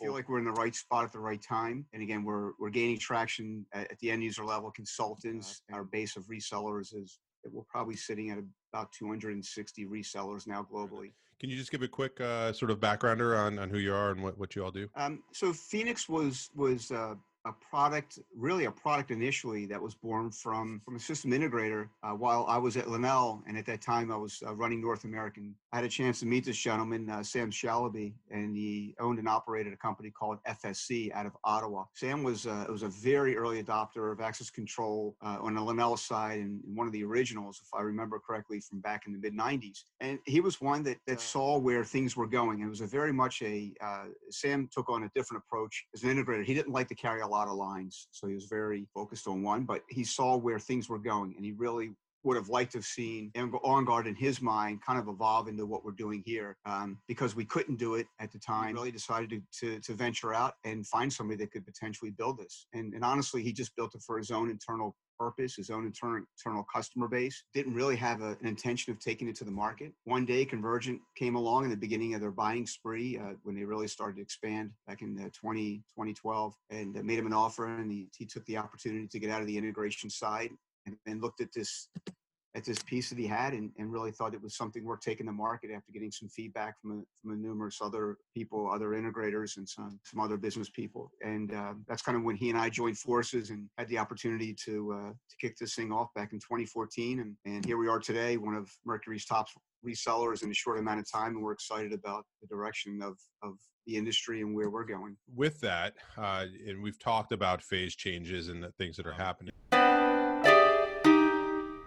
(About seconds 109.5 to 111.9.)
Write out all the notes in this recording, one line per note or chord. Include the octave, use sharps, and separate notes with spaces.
B3 C4 D4 B4
G4 G#4 D5 E5
D#4 G4